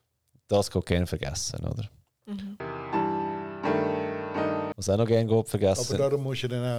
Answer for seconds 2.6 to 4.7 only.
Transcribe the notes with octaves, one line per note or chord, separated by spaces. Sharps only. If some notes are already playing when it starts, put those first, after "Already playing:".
Already playing: E2 C3 D#3
G2 E3 G3 A5
G2 D#3 A3
G2 D#3 A3 D#4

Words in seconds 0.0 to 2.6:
Das geht gerne vergessen, oder? Mhm.